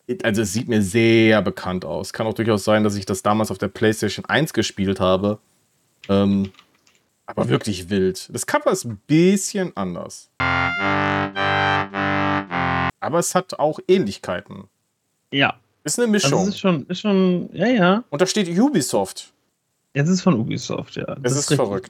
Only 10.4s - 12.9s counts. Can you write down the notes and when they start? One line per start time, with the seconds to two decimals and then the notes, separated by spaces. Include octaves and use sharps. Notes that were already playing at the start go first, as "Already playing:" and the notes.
Already playing: F2 C3 F5
10.78 G2 D3
11.35 G2 D3 G5
11.92 G2 D3
12.49 F2 C3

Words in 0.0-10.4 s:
also es sieht mir sehr bekannt aus. Kann auch durchaus sein, dass ich das damals auf der PlayStation 1 gespielt habe. Ähm, aber wirklich wild. Das Cover ist ein bisschen anders.